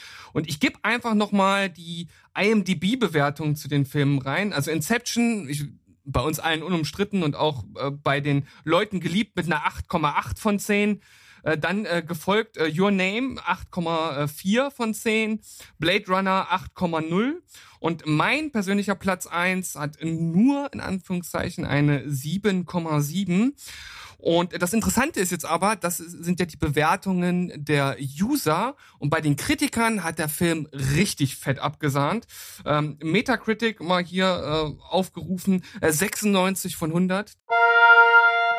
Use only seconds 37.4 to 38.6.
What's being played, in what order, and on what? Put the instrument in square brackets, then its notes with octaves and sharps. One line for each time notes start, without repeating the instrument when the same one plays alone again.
[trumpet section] A#4 [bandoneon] F5